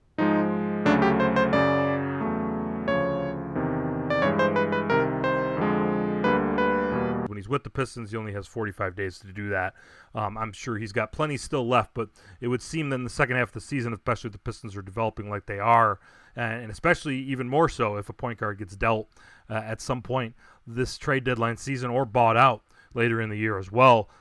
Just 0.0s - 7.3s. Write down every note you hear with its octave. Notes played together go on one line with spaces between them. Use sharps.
G#2 F3 G#3 D#4
D2 C#3 F#3 A3 D4
G4
C5
C5
F#2 C#3 F#3 D5
E2 C#3 F#3 A3
D2 C#3 F3 C#5
E2 C3 D#3
D5
G2 E3 G#3 C#5
C5
B4
B4
C2 C3 D#3 A#4
C5
F2 D3 F3 G#3
D2 D3 G3 A#3 B4
B4
E2 B2 G3 A#3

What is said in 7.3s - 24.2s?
When he's with the Pistons, he only has 45 days to do that. Um, I'm sure he's got plenty still left, but it would seem that in the second half of the season, especially if the Pistons are developing like they are, and especially even more so if a point guard gets dealt uh, at some point this trade deadline season or bought out later in the year as well.